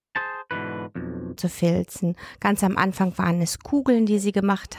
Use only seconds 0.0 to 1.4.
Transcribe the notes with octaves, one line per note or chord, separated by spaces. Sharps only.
G#4 C5 A5
G#2 B2 D3 E3 B4
B1 F2